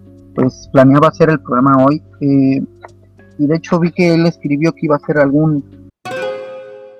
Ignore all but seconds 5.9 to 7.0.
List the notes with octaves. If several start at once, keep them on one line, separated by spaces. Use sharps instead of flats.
F#4
C4
F#3
G#4